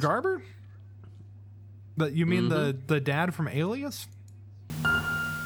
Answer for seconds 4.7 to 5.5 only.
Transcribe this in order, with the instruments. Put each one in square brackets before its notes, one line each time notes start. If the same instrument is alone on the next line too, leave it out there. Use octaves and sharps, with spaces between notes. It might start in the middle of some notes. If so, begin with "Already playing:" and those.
Already playing: [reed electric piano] F#2 D#3 A#3
[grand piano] F6
F6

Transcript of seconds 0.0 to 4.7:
Garber. But you mean the Mm-hmm. the dad from Alias?